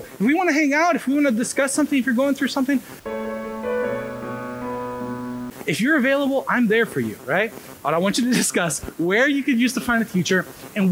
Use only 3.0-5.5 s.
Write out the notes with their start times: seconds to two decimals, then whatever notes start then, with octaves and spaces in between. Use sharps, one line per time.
3.05 A3 A4 C#5
3.24 A4 C#5
3.44 A3
3.63 B4 D5
3.83 B2 A4 C#5
4.22 B2
4.62 B3
5.01 B2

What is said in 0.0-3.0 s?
If we wanna hang out, if we wanna discuss something, if you're going through something,